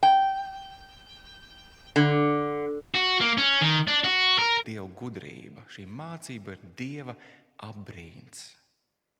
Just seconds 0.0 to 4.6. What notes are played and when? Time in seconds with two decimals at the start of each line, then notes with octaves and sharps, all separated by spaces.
0.03 G5
1.96 D3
2.94 F#4
3.20 A#3
3.38 C#4
3.61 D#3
3.87 D4
4.04 F#4
4.39 A#4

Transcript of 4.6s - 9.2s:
Dieva gudrība, šī mācība ir Dieva apbrīns.